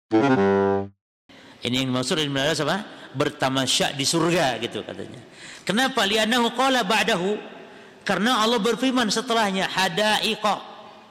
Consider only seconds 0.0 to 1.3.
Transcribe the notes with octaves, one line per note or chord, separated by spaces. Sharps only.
A2
C#3
C3
G2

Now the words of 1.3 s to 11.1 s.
Ini yang maksud Ibnu Abbas apa? Bertamasya di surga gitu katanya. Kenapa? Li'annahu qala ba'dahu. Karena Allah berfirman setelahnya hadaiqa.